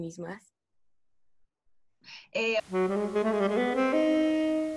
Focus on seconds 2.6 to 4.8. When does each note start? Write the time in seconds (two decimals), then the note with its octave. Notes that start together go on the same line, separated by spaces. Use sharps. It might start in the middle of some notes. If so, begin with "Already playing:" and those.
2.70 F#3
2.88 G3
2.97 G#3
3.14 G#3
3.23 A3
3.32 G#3
3.41 G3
3.49 G#3
3.57 B3
3.75 C4
3.93 D#4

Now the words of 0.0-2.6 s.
mismas. Eh,